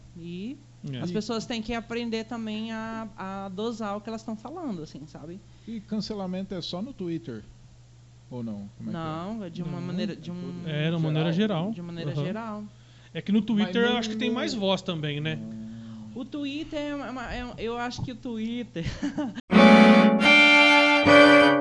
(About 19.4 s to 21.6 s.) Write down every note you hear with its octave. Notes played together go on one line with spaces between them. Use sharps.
F#3 G#3 A3 B3 C#4 D5
D4 F5 G5 A5
C#3 D4 B4 G6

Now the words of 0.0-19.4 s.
E É. as pessoas têm que aprender também a, a dosar o que elas estão falando, assim, sabe? E cancelamento é só no Twitter? Ou não? Como é que é? Não, é de uma Não, maneira. De, um, É, de uma maneira geral. de maneira Aham. geral. É que no Twitter Mas eu acho que tem mais voz também, né? O Twitter é uma, é um- eu acho que o Twitter